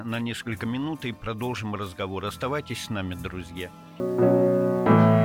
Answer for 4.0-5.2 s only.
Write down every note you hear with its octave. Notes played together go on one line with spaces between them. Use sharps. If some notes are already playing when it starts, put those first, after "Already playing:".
Already playing: B2 F#3 C#4
B2 F#3 C#4
A2 E3 A3